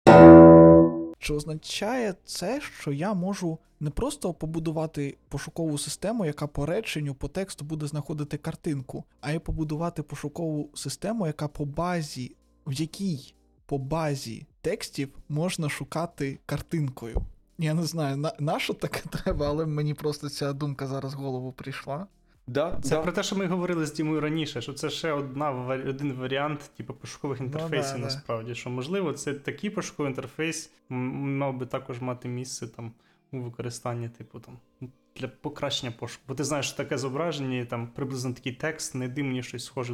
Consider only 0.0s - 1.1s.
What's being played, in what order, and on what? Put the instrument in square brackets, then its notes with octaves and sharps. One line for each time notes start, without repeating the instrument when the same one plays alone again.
[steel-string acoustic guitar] E2